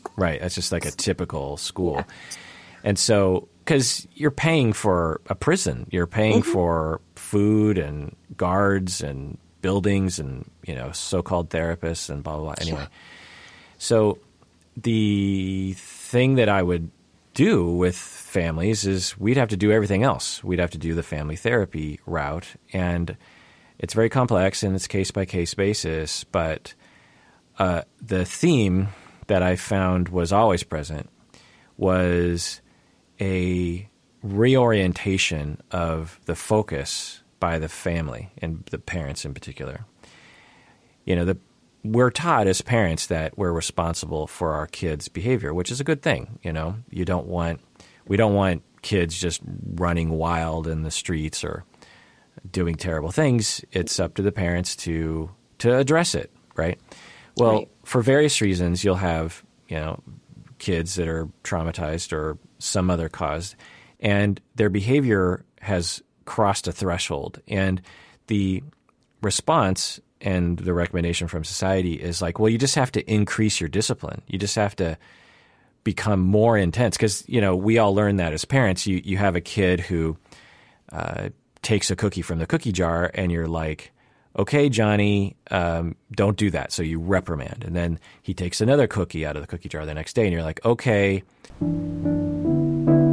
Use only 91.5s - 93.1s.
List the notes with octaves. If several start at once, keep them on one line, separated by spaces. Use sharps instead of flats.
F#2 E3 D4
F#2 E3 D4
D3 B3 E4
D3 B3 E4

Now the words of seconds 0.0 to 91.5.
right. That's just like a typical school. Yeah. And so, because you're paying for a prison, you're paying mm-hmm. for food and guards and buildings and you know so-called therapists and blah blah blah. Anyway, yeah. so the thing that I would do with families is we'd have to do everything else. We'd have to do the family therapy route and it's very complex and it's case by case basis, but uh, the theme that I found was always present was a reorientation of the focus by the family and the parents in particular. You know, the, we're taught as parents that we're responsible for our kids' behavior, which is a good thing. You know, you don't want we don't want kids just running wild in the streets or doing terrible things, it's up to the parents to to address it, right? Well, right. for various reasons, you'll have you know kids that are traumatized or some other cause, and their behavior has crossed a threshold, and the response and the recommendation from society is like, well, you just have to increase your discipline. You just have to become more intense because you know we all learn that as parents. You you have a kid who uh, takes a cookie from the cookie jar and you're like, okay, Johnny, um, don't do that. So you reprimand. And then he takes another cookie out of the cookie jar the next day and you're like, okay,